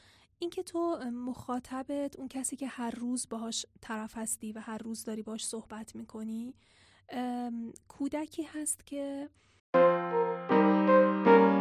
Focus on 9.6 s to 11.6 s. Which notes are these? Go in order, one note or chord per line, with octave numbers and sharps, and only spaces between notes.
F3 C4 F4 C5
A#4
G3 C4 D#4 G4 A#4
C5
G3 A#3 C#4 A#4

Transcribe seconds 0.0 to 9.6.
اینکه تو مخاطبت اون کسی که هر روز باهاش طرف هستی و هر روز داری باش صحبت می‌کنی کودکی هست که